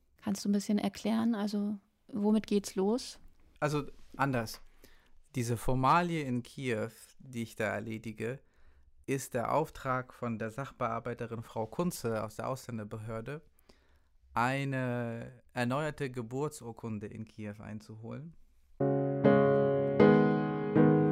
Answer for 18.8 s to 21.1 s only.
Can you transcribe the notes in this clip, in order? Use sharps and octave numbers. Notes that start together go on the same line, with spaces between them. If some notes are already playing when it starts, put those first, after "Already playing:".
Already playing: C#3 G#3 C#4 F#4
C#3 G#3 C#4
D#3 G#3 B3 G#4
D#3 G#3 B3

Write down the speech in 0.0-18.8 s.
Kannst du ein bisschen erklären, also womit geht's los? Also anders. Diese Formalie in Kiew, die ich da erledige, ist der Auftrag von der Sachbearbeiterin Frau Kunze aus der Ausländerbehörde, eine erneuerte Geburtsurkunde in Kiew einzuholen